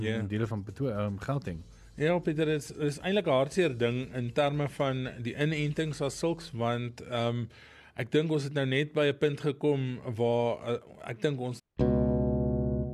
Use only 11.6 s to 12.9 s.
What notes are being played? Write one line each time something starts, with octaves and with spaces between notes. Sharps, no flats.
C#2 B2